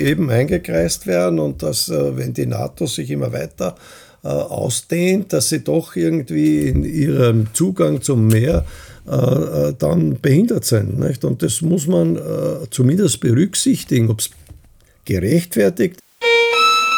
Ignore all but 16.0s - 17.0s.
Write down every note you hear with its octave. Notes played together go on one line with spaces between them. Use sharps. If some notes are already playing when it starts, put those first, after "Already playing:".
A#4
E6